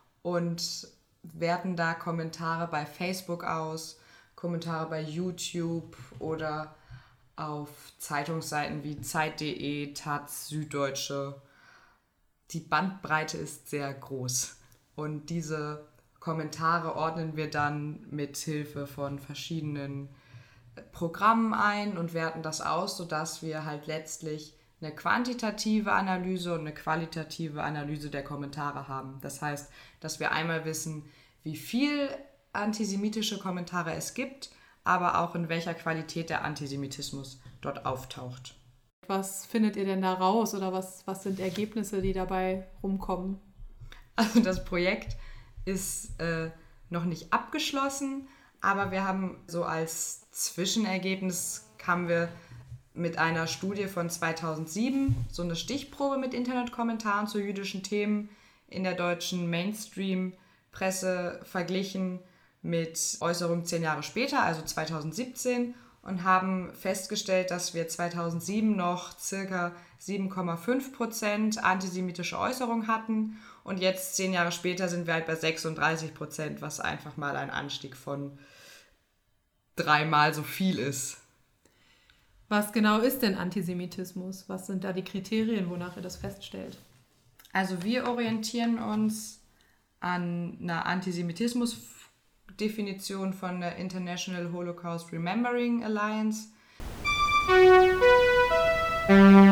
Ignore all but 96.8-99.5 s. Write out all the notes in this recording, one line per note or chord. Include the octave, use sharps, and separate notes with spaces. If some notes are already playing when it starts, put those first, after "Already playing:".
D6
F#4
B4
E5
G3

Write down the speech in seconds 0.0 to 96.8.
und werten da Kommentare bei Facebook aus, Kommentare bei YouTube oder auf Zeitungsseiten wie Zeit.de, Taz, Süddeutsche. Die Bandbreite ist sehr groß und diese Kommentare ordnen wir dann mit Hilfe von verschiedenen Programmen ein und werten das aus, sodass wir halt letztlich eine quantitative Analyse und eine qualitative Analyse der Kommentare haben. Das heißt, dass wir einmal wissen, wie viel antisemitische Kommentare es gibt, aber auch in welcher Qualität der Antisemitismus dort auftaucht. Was findet ihr denn da raus oder was, was sind Ergebnisse, die dabei rumkommen? Also das Projekt ist äh, noch nicht abgeschlossen, aber wir haben so als Zwischenergebnis haben wir mit einer Studie von 2007 so eine Stichprobe mit Internetkommentaren zu jüdischen Themen in der deutschen Mainstream-Presse verglichen mit Äußerungen zehn Jahre später, also 2017, und haben festgestellt, dass wir 2007 noch circa 7,5 Prozent antisemitische Äußerungen hatten und jetzt zehn Jahre später sind wir halt bei 36 Prozent, was einfach mal ein Anstieg von dreimal so viel ist. Was genau ist denn Antisemitismus? Was sind da die Kriterien, wonach ihr das feststellt? Also wir orientieren uns an einer Antisemitismus-Definition von der International Holocaust Remembering Alliance,